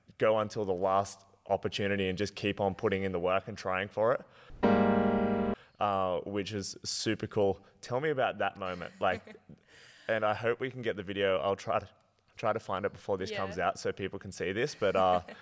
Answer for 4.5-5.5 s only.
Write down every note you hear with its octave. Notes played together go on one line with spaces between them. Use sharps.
G#2 G3 A#3